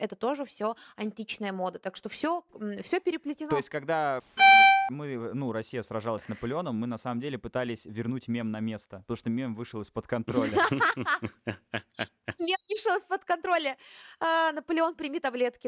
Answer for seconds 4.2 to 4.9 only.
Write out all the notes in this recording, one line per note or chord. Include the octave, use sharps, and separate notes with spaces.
G5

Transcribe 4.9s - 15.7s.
мы, ну, Россия сражалась с Наполеоном, мы на самом деле пытались вернуть мем на место, потому что мем вышел из-под контроля. Мем вышел из-под контроля. А, Наполеон, прими таблетки,